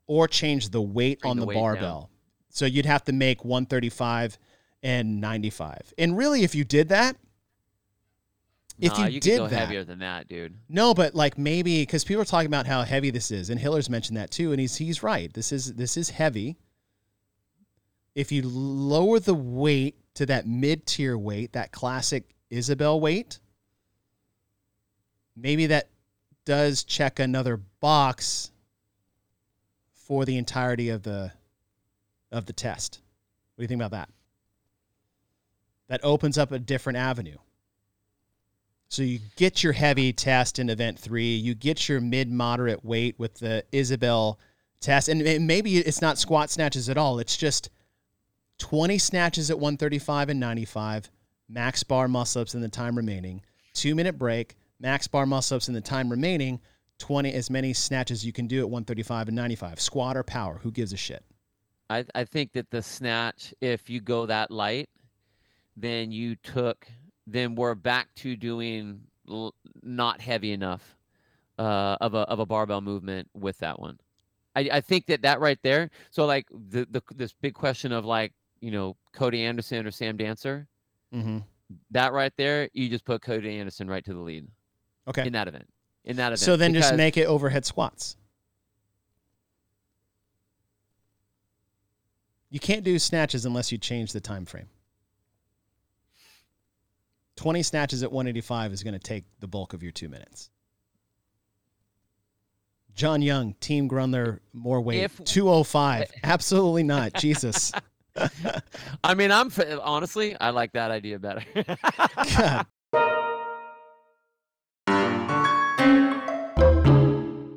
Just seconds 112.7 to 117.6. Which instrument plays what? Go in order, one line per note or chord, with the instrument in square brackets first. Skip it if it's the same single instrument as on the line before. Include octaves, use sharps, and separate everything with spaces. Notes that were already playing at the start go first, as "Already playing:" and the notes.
[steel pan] A#4 D#5
[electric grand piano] G2
A#2
D3 C#6
C#6 G#6
[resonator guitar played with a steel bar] A3 C4 C#4
[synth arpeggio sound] C#6
E5
D#2 E4 C5
C#3 A3 D4 E4 G#4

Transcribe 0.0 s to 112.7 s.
or change the weight Bring on the the, weight down. barbell. So you'd have to make 135 and 95. And really, if you did that, if Nah, you, you did that, heavier than that, dude. no, but like maybe because people are talking about how heavy this is, and Hiller's mentioned that too, and he's he's right. This is this is heavy. If you lower the weight to that mid tier weight, that classic Isabel weight, maybe that does check another box for the entirety of the of the test. What do you think about that? That opens up a different avenue. So you get your heavy test in event three, you get your mid moderate weight with the Isabel test, and and maybe it's not squat snatches at all. It's just 20 snatches at 135 and 95, max bar muscle ups in the time remaining, two minute break, max bar muscle ups in the time remaining, 20 as many snatches you can do at 135 and 95. Squat or power, who gives a shit? I, I think that the snatch, if you go that light, then you took, then we're back to doing l- not heavy enough uh, of a of a barbell movement with that one. I, I think that that right there. So like the, the this big question of like you know Cody Anderson or Sam Dancer, Mm-hmm. that right there, you just put Cody Anderson right to the lead Okay. in that event. In that event. So then just make it overhead squats. You can't do snatches unless you change the time frame. 20 snatches at 185 is going to take the bulk of your two minutes. John Young, Team Grundler, more weight. If- 205. Absolutely not. Jesus. I mean, I'm f- honestly, I like that idea better.